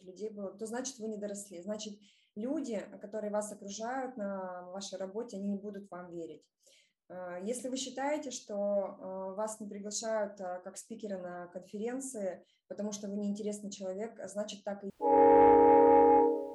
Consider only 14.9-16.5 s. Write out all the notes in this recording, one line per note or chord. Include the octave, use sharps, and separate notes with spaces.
C#4 D#4 G#4 A#4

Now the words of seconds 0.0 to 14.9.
людей было, то значит вы не доросли. Значит, люди, которые вас окружают на вашей работе, они не будут вам верить. А, если вы считаете, что вас не приглашают как спикера на конференции, потому что вы неинтересный человек, значит так и